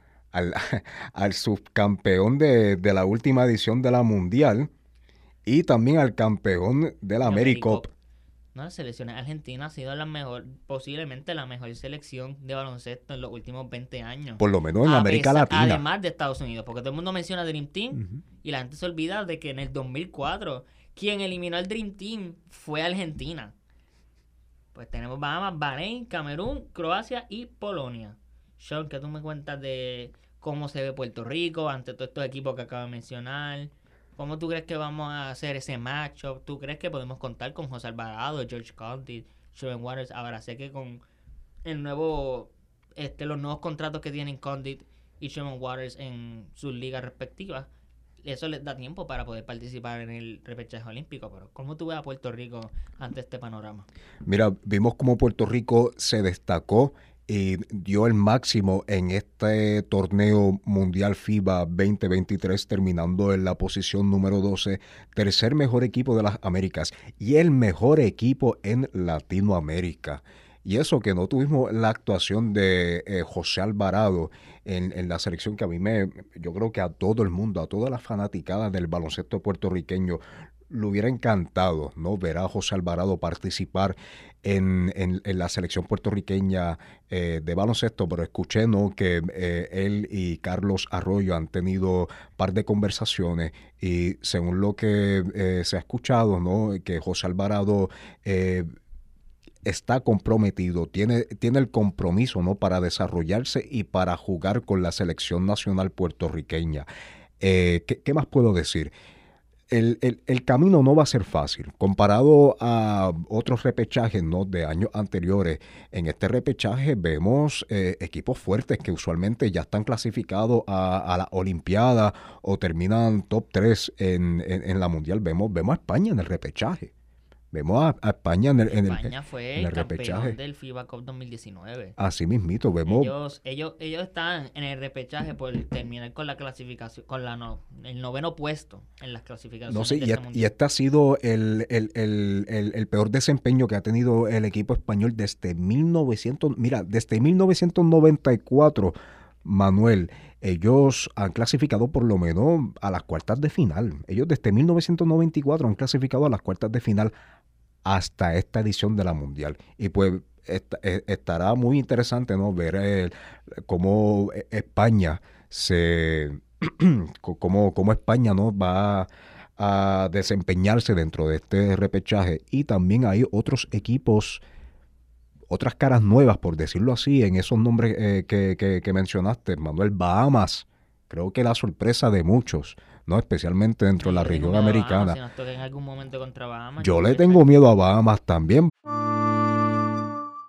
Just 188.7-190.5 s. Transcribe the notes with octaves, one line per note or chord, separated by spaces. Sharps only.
A2 D4 D6